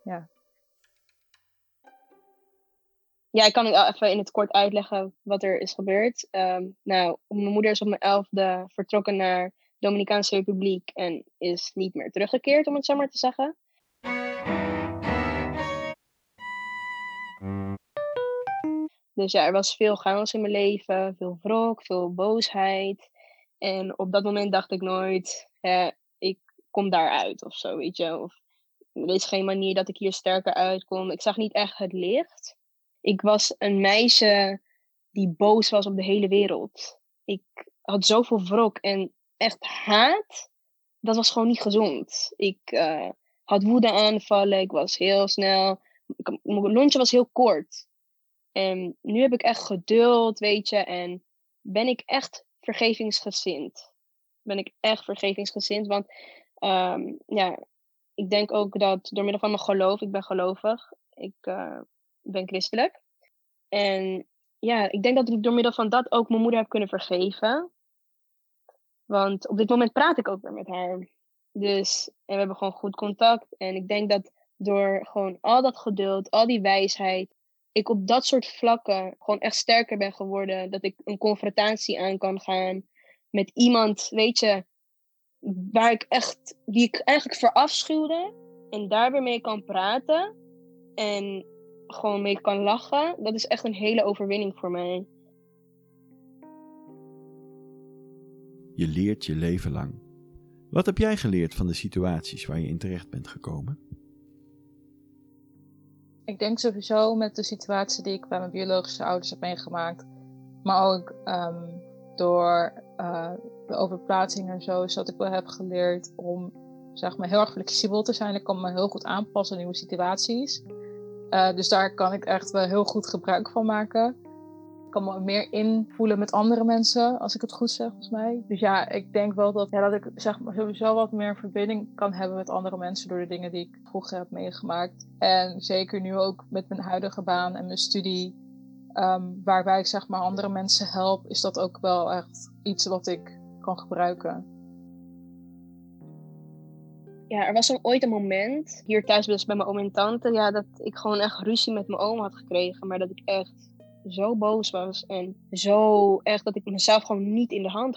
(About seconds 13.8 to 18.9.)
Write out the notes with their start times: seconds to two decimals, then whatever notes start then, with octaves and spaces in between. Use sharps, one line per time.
14.03 B3 C#5
14.45 E2 G2 E3 G3 D#4
15.02 D#2 D3 A#3 B3 E5
15.53 D#4 C#5
16.40 B5
17.40 G2
17.97 D5
18.16 B4
18.47 G5
18.64 D#4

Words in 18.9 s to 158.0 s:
Dus ja, er was veel chaos in mijn leven, veel wrok, veel boosheid. En op dat moment dacht ik nooit, kom daaruit of zo, weet je. Of er is geen manier dat ik hier sterker uitkom. Ik zag niet echt het licht. Ik was een meisje die boos was op de hele wereld. Ik had zoveel wrok en echt haat. Dat was gewoon niet gezond. Ik uh, had woede aanvallen. Ik was heel snel. Mijn lontje was heel kort. En nu heb ik echt geduld, weet je. En ben ik echt vergevingsgezind. Ben ik echt vergevingsgezind. Want um, ja, ik denk ook dat door middel van mijn geloof, ik ben gelovig. Ik uh, ben christelijk. En ja, ik denk dat ik door middel van dat ook mijn moeder heb kunnen vergeven. Want op dit moment praat ik ook weer met haar. Dus, en we hebben gewoon goed contact. En ik denk dat door gewoon al dat geduld, al die wijsheid, ik op dat soort vlakken gewoon echt sterker ben geworden. Dat ik een confrontatie aan kan gaan met iemand, weet je, waar ik echt, die ik eigenlijk verafschuwde. En daar weer mee kan praten. En gewoon mee kan lachen. Dat is echt een hele overwinning voor mij. Je leert je leven lang. Wat heb jij geleerd van de situaties waar je in terecht bent gekomen? Ik denk sowieso met de situatie die ik bij mijn biologische ouders heb meegemaakt. Maar ook um, door uh, de overplaatsing en zo, is dat ik wel heb geleerd om zeg maar, heel erg flexibel te zijn. Ik kan me heel goed aanpassen aan nieuwe situaties. Uh, dus daar kan ik echt wel heel goed gebruik van maken. Ik kan me meer invoelen met andere mensen, als ik het goed zeg, volgens mij. Dus ja, ik denk wel dat, dat ik zeg maar, sowieso wat meer verbinding kan hebben met andere mensen door de dingen die ik vroeger heb meegemaakt. En zeker nu ook met mijn huidige baan en mijn studie, um, waarbij ik zeg maar andere mensen help, is dat ook wel echt iets wat ik gebruiken. Ja, er was ooit een moment, hier thuis bij mijn oom en tante, ja, dat ik gewoon echt ruzie met mijn oom had gekregen. Maar dat ik echt zo boos was en zo echt dat ik mezelf gewoon niet in de hand